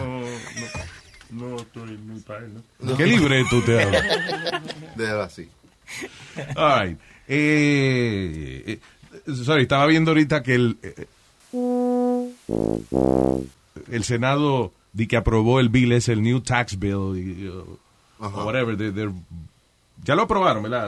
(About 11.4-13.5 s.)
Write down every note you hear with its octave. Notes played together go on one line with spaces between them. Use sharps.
B3
A1
C2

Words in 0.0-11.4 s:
no, no, no estoy muy para él, ¿no? ¿Qué libreto usted habla? Déjalo así. All right. Eh, eh, sorry, estaba viendo ahorita que el, eh,